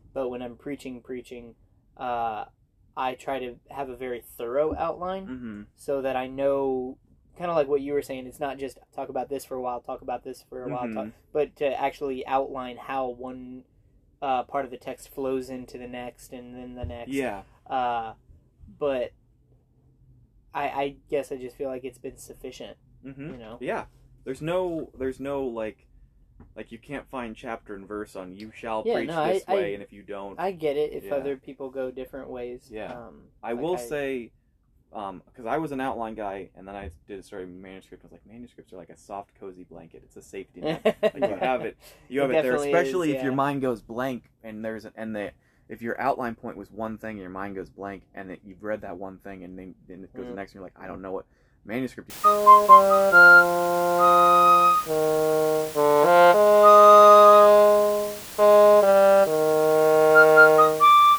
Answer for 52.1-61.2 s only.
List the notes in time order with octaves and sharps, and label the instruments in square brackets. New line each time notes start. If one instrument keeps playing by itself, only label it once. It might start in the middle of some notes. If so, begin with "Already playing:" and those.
[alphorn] G#3 [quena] D#6
[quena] C6
[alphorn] G3 [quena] C6
[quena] D#6
[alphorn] F3 [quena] F6
[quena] D#6
[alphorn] D#3
D3
F3
G#3
[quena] D#6
[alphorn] G#3
G3
D#3
[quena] F6
F6
D#6
D6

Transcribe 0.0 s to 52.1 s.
but when I'm preaching, preaching, uh, I try to have a very thorough outline Mhm. so that I know, kind of like what you were saying. It's not just talk about this for a while, talk about this for a while, talk, but to actually outline how one uh, part of the text flows into the next and then the next. Yeah. Uh, but I, I guess I just feel like it's been sufficient. Mhm. You know. Yeah. There's no there's no like like you can't find chapter and verse on you shall Yeah, preach no, this I- way and if you don't I get it if Yeah. other people go different ways. Yeah. Um, I like will say, because I was an outline guy, and then I did a story manuscript. I was like, manuscripts are like a soft, cozy blanket. It's a safety net. like you have it, you have it, there. Especially is, if your mind goes blank, and there's and the if your outline point was one thing, and your mind goes blank, and that you've read that one thing, and then, then it goes Mhm. the next, and you're like, I don't know what manuscript.